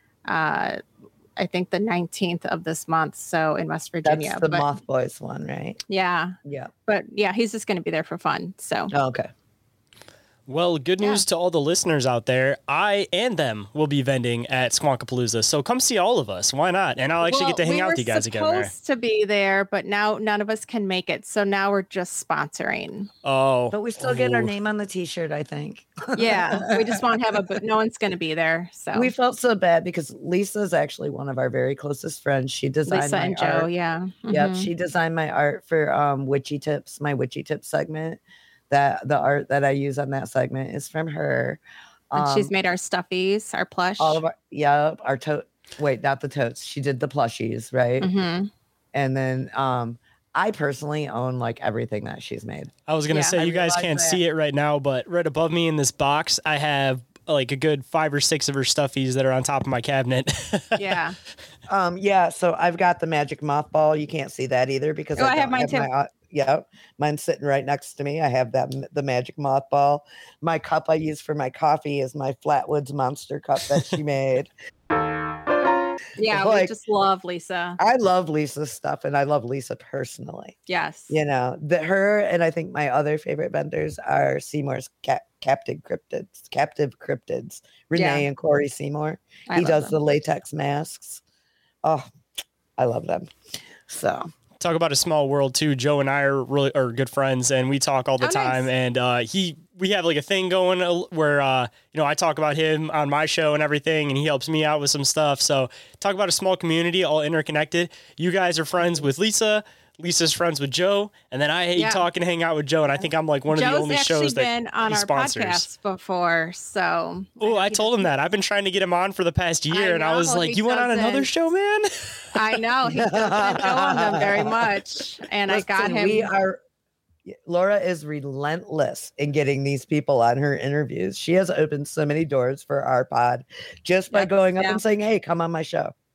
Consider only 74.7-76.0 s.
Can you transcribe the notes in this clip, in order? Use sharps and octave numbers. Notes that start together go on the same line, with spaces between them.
D#2 A4
D4 F4 C5 D5
C#4 F4 A#5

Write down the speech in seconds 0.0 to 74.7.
uh, I think, the 19th of this month. So in West Virginia. That's the but, Moth Boys one, right? Yeah, Yeah. but yeah, he's just going to be there for fun. So Oh, okay. Well, good news to all the listeners out there. I and them will be vending at Squonkapalooza. So come see all of us. Why not? And I'll actually get to hang we out with you guys again there. supposed to be there, but now none of us can make it. So now we're just sponsoring. Oh. But we still get our name on the t shirt, I think. Yeah, we just won't have a. But no one's going to be there. So We felt so bad because Lisa is actually one of our very closest friends. She designed Lisa my and Joe. art. Yeah. Yep, Mhm. she designed my art for um Witchy Tips, my Witchy Tips segment. That the art that I use on that segment is from her. And she's Um, made our stuffies, our plush. all of our yeah, our tote. Wait, not the totes. She did the plushies, right? Mhm. And then um I personally own like everything that she's made. I was gonna Yeah, say I you guys can't that. see it right now, but right above me in this box, I have like a good five or six of her stuffies that are on top of my cabinet. Yeah. Um, yeah, so I've got the magic mothball. You can't see that either because Oh, I have don't mine too. my Yep. Mine's sitting right next to me. I have that the magic mothball. My cup I use for my coffee is my Flatwoods monster cup that she made.